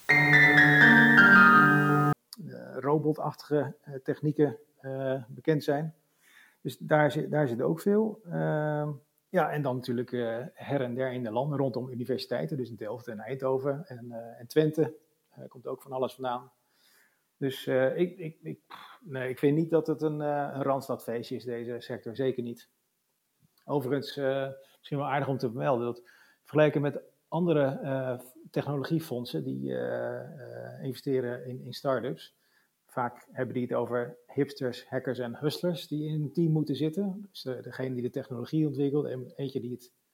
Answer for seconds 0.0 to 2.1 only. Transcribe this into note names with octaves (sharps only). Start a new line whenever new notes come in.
D3 A#6 C7
A6 B6
D3
G#6 A#6
A#3 G6 A6
G3 F6 G6
D#6 F6
D3
D3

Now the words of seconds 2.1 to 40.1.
robotachtige technieken eh, bekend zijn. Dus daar, zit, daar zit ook veel. Ehm, ja, en dan natuurlijk uh, her en der in de landen rondom universiteiten. Dus in Delft en Eindhoven en, uh, en Twente. komt ook van alles vandaan. Dus ik, ik, ik, nee, ik vind niet dat het een, een randstadfeestje is, deze sector. Zeker niet. Overigens, misschien wel aardig om te vermelden dat vergeleken met andere technologiefondsen die investeren in, in start-ups, Vaak hebben die het over hipsters, hackers en hustlers die in een team moeten zitten. Dus degene die de technologie ontwikkelt, en eentje die het